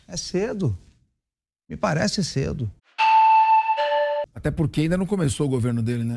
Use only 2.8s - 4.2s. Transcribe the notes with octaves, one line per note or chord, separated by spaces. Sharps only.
A5
D5